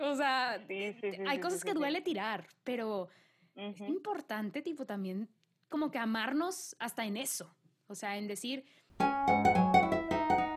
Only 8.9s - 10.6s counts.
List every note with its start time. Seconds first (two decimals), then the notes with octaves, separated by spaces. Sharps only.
9.00 C#4 G#5
9.28 G#2 F#5
9.45 F#5
9.55 F#3 G#5
9.74 F#5
9.83 E4
9.92 E5
10.11 D#4 E5
10.30 F#5
10.38 D#4